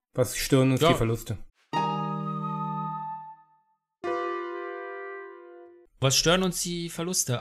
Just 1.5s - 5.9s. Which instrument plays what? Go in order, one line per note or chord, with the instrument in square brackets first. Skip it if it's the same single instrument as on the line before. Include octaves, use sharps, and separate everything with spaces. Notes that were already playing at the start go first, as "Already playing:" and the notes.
[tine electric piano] D#3 G3 [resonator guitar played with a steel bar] G#5 A#5 [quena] D#6
[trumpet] A5
[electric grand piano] F4 B4 [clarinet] G4
[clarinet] G4